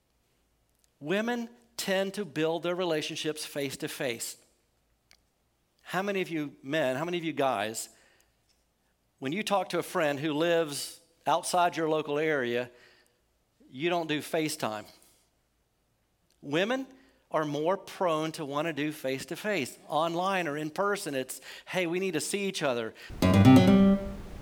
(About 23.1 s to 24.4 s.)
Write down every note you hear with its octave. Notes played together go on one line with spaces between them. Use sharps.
F#2
G2
C3
F#3
G3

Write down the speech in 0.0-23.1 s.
Women tend to build their relationships face to face. How many of you men, how many of you guys, when you talk to a friend who lives outside your local area, you don't do FaceTime? Women are more prone to want to do face to face, online or in person. It's, hey, we need to see each other.